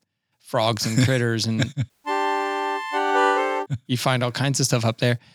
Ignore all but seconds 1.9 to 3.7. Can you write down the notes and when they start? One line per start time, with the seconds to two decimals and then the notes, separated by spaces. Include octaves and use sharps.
2.06 D4 G4 A5 C6
2.92 D4 G4 D5 F#5
3.14 B4 D5
3.36 A4 C5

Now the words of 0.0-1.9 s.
frogs and critters and